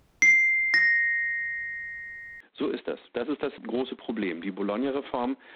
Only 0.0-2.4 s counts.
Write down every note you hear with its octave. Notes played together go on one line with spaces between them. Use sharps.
C7
A#6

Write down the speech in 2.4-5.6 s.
So ist das. Das ist das große Problem. Die Bologna-Reform